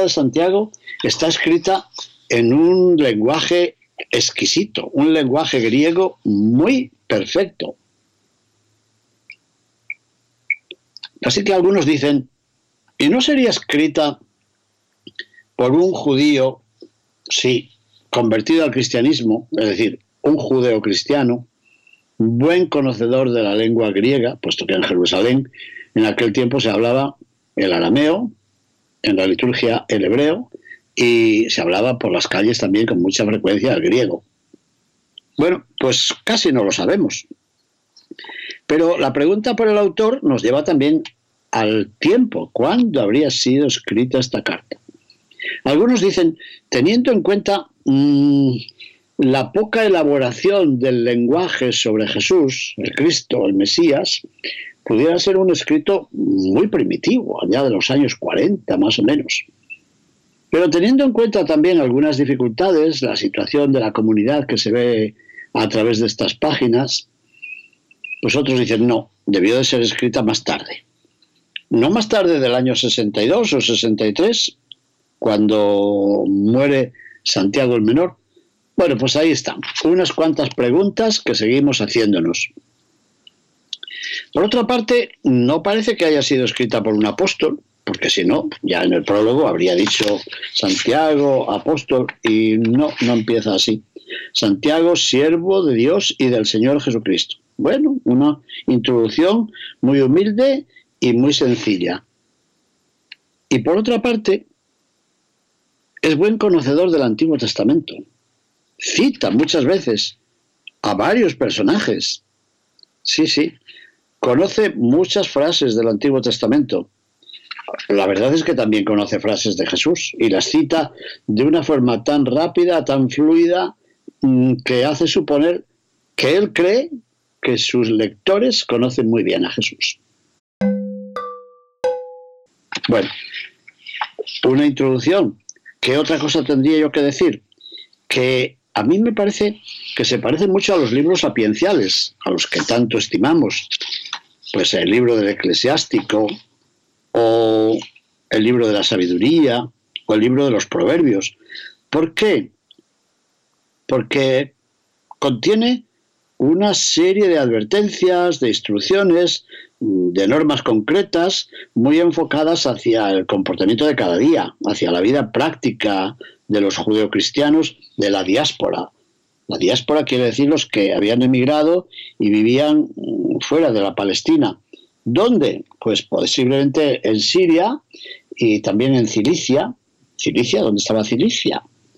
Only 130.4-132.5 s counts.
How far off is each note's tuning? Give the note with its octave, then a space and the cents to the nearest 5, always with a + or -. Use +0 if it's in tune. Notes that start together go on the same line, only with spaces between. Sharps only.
G3 +25 C5 -45
B4 +0 D6 +0
B4 +30 G#5 +0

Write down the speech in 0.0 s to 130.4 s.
de Santiago está escrita en un lenguaje exquisito, un lenguaje griego muy perfecto. Así que algunos dicen, ¿y no sería escrita por un judío, sí, convertido al cristianismo, es decir, un judeo cristiano, buen conocedor de la lengua griega, puesto que en Jerusalén en aquel tiempo se hablaba el arameo, en la liturgia el hebreo, y se hablaba por las calles también con mucha frecuencia el griego. Bueno, pues casi no lo sabemos. Pero la pregunta por el autor nos lleva también al tiempo. ¿Cuándo habría sido escrita esta carta? Algunos dicen, teniendo en cuenta mmm, la poca elaboración del lenguaje sobre Jesús, el Cristo, el Mesías, pudiera ser un escrito muy primitivo, allá de los años 40 más o menos. Pero teniendo en cuenta también algunas dificultades, la situación de la comunidad que se ve a través de estas páginas, pues otros dicen, no, debió de ser escrita más tarde. No más tarde del año 62 o 63, cuando muere Santiago el Menor. Bueno, pues ahí están, unas cuantas preguntas que seguimos haciéndonos. Por otra parte, no parece que haya sido escrita por un apóstol, porque si no, ya en el prólogo habría dicho Santiago, apóstol, y no, no empieza así. Santiago, siervo de Dios y del Señor Jesucristo. Bueno, una introducción muy humilde y muy sencilla. Y por otra parte, es buen conocedor del Antiguo Testamento. Cita muchas veces a varios personajes. Sí, sí. Conoce muchas frases del Antiguo Testamento. La verdad es que también conoce frases de Jesús y las cita de una forma tan rápida, tan fluida, mm, que hace suponer que él cree que sus lectores conocen muy bien a Jesús.